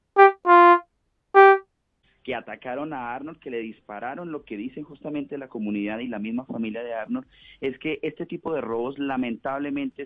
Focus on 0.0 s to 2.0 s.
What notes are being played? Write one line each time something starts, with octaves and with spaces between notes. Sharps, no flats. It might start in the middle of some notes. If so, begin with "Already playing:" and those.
G4
F4
G4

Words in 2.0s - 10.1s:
que atacaron a Arnold, que le dispararon, lo que dicen justamente la comunidad y la misma familia de Arnold, es que este tipo de robos lamentablemente